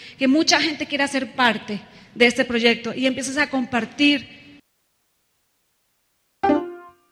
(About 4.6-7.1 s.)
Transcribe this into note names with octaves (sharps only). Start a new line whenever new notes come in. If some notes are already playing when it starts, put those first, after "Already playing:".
G4
D4
F4